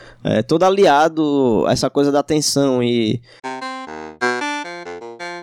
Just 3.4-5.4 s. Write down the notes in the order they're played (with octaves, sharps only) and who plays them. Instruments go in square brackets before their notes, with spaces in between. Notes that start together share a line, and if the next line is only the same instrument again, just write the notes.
[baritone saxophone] C3
C4
D#2
B2
D4
F3
F2
A#2
F3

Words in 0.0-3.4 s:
É todo aliado a essa coisa da tensão e